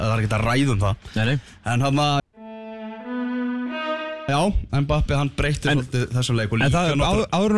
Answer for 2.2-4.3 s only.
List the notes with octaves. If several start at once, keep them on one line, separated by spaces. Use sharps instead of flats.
A3
B3
D#4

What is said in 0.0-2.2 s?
það er að ræðum það Nei, nei en hann að,